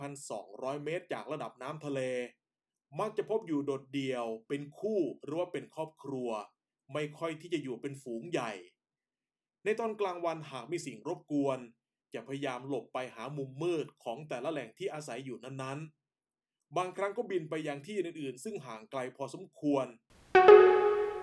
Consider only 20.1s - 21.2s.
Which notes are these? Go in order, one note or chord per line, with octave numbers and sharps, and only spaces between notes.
F#4
G#4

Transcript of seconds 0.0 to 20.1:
1,200 เมตร จากระดับน้ำทะเล มักจะพบอยู่โดดเดี่ยว เป็นคู่หรือว่าเป็นครอบครัวไม่ค่อยที่จะอยู่เป็นฝูงใหญ่ในตอนกลางวันหากมีสิ่งรบกวนจะพยายามหลบไปหามุมมืดของแต่ละแหล่งที่อาศัยอยู่นั้นๆ บางครั้งก็บินไปยังที่อื่นๆ ซึ่งห่างไกลพอสมควร